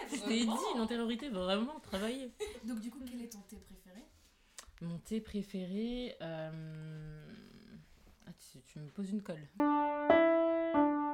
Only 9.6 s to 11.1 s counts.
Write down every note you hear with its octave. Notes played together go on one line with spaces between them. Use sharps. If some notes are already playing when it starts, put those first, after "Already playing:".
Already playing: D4
E4
D4